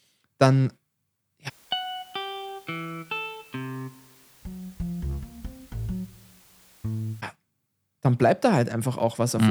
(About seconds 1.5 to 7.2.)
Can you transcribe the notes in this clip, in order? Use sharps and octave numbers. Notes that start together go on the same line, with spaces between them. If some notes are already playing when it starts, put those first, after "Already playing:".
F#5
G4
E3
A4
C3
F#3
F3
C#2
A#3
C4
A1
F#3
A2